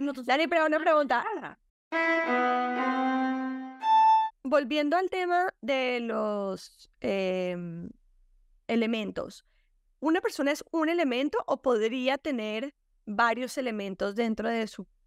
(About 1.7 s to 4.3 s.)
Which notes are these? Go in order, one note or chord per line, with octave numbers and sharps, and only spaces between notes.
E4
B3
C4
A5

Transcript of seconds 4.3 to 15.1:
Volviendo al tema de los em, elementos. ¿Una persona es un elemento o podría tener varios elementos dentro de su,